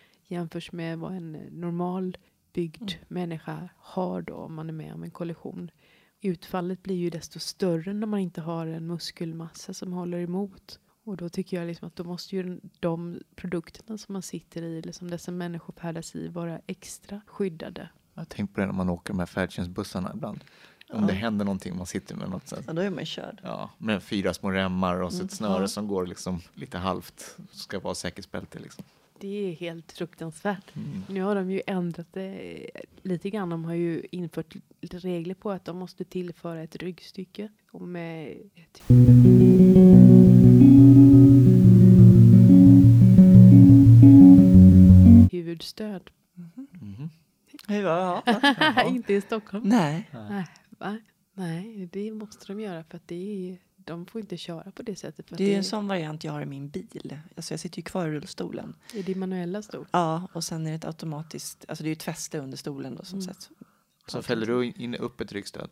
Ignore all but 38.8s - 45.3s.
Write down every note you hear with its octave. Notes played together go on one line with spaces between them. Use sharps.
B2
B2
F#3
F#3
F#3
F#3
B2
F#3
B2
B2
C#4
B2
C#4
B2
B2
F#3
A#2
F#3
A#2
A#2
F#3
C#4
A#2
A#2
F#3
F#3
A#2
C#4
A#2
A#2
C#4
F#3
F#3
F#2
F#3
F#2
A#3